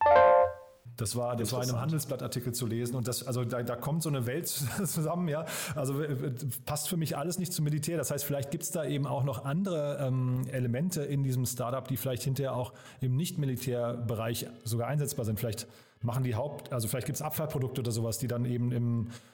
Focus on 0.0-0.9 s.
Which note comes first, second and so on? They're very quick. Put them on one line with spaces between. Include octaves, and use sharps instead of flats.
A5 D5 F5 C5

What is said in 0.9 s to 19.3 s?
das war, das war in einem Handelsblattartikel zu lesen und das, also da, da kommt so eine Welt zusammen, ja. Also äh, passt für mich alles nicht zum Militär. Das heißt, vielleicht gibt es da eben auch noch andere ähm, Elemente in diesem Startup, die vielleicht hinterher auch im Nicht-Militärbereich sogar einsetzbar sind. Vielleicht machen die Haupt, also vielleicht gibt es Abfallprodukte oder sowas, die dann eben im